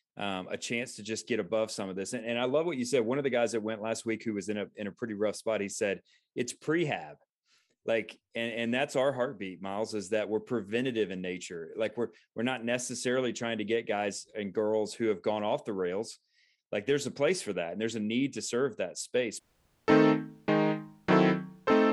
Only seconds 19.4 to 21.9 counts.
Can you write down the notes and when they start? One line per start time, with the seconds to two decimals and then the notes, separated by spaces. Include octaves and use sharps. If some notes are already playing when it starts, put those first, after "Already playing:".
19.88 D#3 A3 C4 D#4 A4
20.48 D#3 G#3 D#4
21.08 D#3 F#3 C4 E4 A4
21.67 A3 C4 D#4 A4 C5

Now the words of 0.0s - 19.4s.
um, a chance to just get above some of this. And, and, I love what you said. One of the guys that went last week who was in a in a pretty rough spot, he said it's prehab like and and that's our heartbeat miles is that we're preventative in nature. Like we're we're not necessarily trying to get guys and girls who have gone off the rails. Like there's a place for that and there's a need to serve that space.